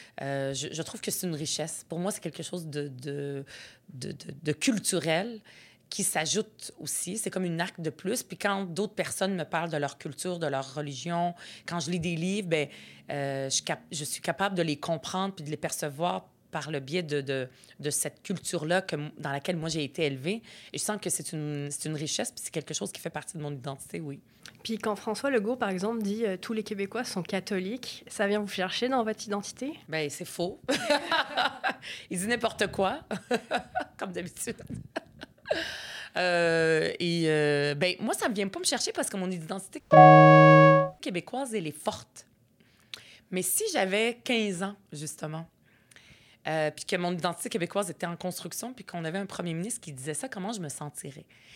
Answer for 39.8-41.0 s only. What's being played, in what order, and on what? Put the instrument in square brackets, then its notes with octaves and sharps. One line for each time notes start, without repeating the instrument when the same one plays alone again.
[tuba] D#3 [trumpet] C#5 [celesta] D#5 F#5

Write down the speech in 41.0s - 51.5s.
québécoise, elle est forte. Mais si j'avais 15 ans, justement, euh, puis que mon identité québécoise était en construction, puis qu'on avait un premier ministre qui disait ça, comment je me sentirais?